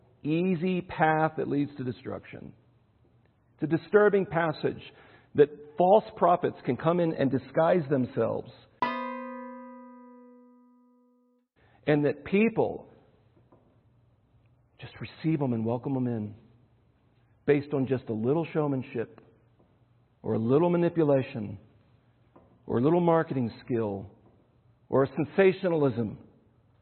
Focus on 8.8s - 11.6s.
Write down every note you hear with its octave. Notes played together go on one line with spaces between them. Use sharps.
B3 C5 B5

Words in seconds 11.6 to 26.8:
and that people just receive them and welcome them in based on just a little showmanship or a little manipulation or a little marketing skill or a sensationalism